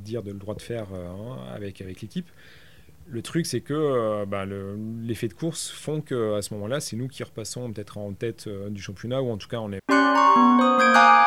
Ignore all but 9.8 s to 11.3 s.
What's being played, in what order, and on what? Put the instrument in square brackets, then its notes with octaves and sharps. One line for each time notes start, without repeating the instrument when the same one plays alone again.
[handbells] C#4 G4 D5 C6 F#6 C#7
A#5 C#6
B3
C5 D#6
A#3 D#6 G6 G#6 D7
F5 G#5 A#5 D6 D#6 F#6